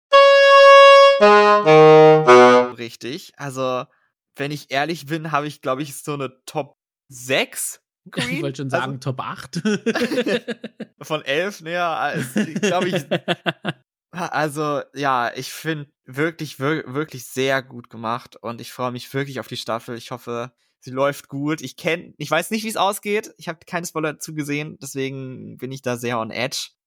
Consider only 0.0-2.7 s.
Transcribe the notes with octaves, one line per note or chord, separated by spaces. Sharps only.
C#5
G#3
D#3
B2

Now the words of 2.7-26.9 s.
richtig. Also, wenn ich ehrlich bin, habe ich, glaube ich, so eine Top 6 Queen. Ich wollte schon sagen, also, Top 8. von 11, naja, glaube ich. Also, ja, ich finde wirklich, wirklich sehr gut gemacht und ich freue mich wirklich auf die Staffel. Ich hoffe, sie läuft gut. Ich kenne, ich weiß nicht, wie es ausgeht. Ich habe keine Spoiler dazu gesehen, deswegen bin ich da sehr on edge.